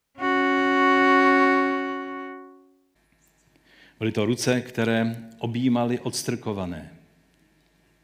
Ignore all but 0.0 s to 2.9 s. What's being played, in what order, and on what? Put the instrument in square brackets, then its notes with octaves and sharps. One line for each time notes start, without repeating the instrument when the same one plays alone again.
[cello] C#4 F#4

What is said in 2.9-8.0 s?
Byly to ruce, které objímaly odstrkované.